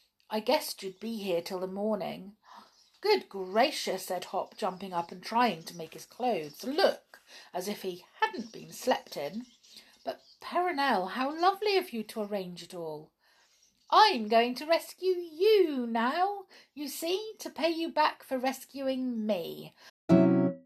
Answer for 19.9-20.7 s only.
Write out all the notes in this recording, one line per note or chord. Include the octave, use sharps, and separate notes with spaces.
C3 F#3 C#4 E4 E5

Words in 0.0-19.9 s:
I guessed you'd be here till the morning. Good gracious, said Hop, jumping up and trying to make his clothes look as if he hadn't been slept in. But Peronel, how lovely of you to arrange it all. I'm going to rescue you now, you see, to pay you back for rescuing me,